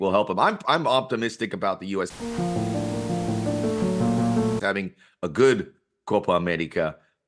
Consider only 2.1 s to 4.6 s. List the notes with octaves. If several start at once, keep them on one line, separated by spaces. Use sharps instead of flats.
A#3
F3
A2
D4
A#3
F3
A2
D4
A3
F#3
A#2
A#2
A3